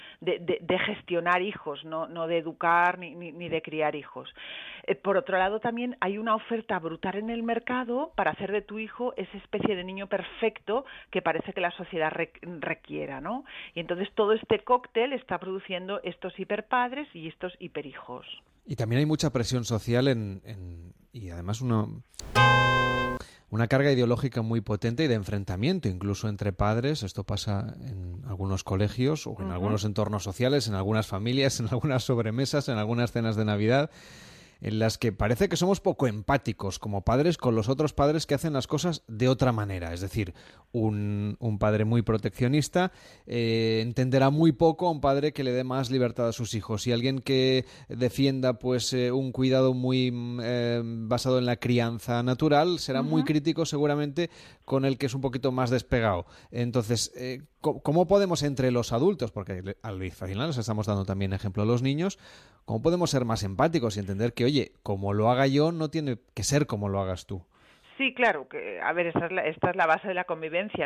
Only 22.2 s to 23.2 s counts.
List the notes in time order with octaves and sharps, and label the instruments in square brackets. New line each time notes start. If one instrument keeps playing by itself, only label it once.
[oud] B2 G#4 [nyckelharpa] C5